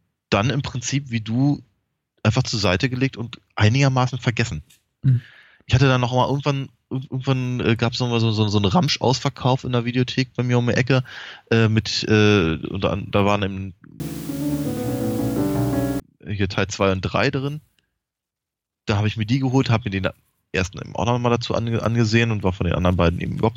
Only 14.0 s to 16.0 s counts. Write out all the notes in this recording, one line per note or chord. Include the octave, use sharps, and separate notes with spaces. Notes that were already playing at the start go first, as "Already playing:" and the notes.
Already playing: D2 C#3 E3
D2
D2 C#4
D3 D4
D2
C#4
A2 B3
B3
B1 C#4
A2 B3
B1 C#4
D3 G3 D4
B1
B1 C#4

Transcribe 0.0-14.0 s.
dann im Prinzip, wie du einfach zur Seite gelegt und einigermaßen vergessen. Mhm. Ich hatte dann noch mal irgendwann, irgendwann äh, gab es noch mal so, so, so einen Ramsch-Ausverkauf in der Videothek bei mir um die Ecke äh, mit, äh, und da, da waren im,